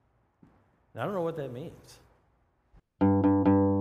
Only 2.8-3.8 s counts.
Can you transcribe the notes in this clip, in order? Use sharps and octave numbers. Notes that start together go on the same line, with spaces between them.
G2
G2
G2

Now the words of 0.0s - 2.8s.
And I don't know what that means.